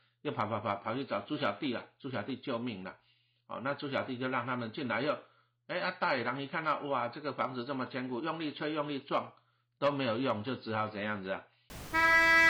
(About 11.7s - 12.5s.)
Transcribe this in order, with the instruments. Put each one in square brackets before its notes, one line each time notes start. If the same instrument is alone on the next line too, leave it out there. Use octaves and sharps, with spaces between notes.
[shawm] E4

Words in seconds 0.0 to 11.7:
又跑跑跑跑去找猪小弟了，猪小弟救命了。哦，那猪小弟就让他们进来又，哎啊，大野狼一看到哇，这个房子这么坚固，用力吹用力撞都没有用，就只好怎样子啊？